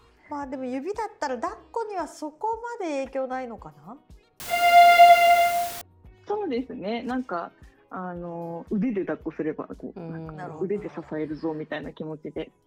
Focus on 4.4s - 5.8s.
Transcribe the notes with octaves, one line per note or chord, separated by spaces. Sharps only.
F5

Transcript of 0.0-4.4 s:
まあでも指だったら抱っこにはそこまで影響ないのかな？